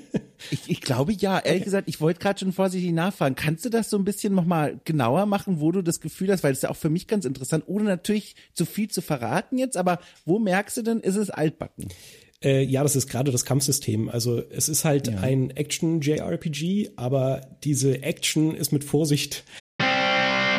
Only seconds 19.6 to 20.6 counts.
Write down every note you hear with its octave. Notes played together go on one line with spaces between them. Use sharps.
G3 C4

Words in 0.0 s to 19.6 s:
ich, ich glaube ja, ehrlich okay. gesagt, ich wollte gerade schon vorsichtig nachfragen. Kannst du das so ein bisschen nochmal genauer machen, wo du das Gefühl hast, weil das ist ja auch für mich ganz interessant, ohne natürlich zu viel zu verraten jetzt, aber wo merkst du denn, ist es altbacken? Äh, ja, das ist gerade das Kampfsystem. Also es ist halt ja. ein Action-JRPG, aber diese Action ist mit Vorsicht